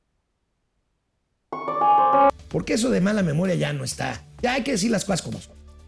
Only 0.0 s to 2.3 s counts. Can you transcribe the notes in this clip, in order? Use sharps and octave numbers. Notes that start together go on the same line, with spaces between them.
C#6
D5
G#5
C5
C#4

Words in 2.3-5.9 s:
porque eso de mala memoria ya no está. Ya hay que decir las cosas como son.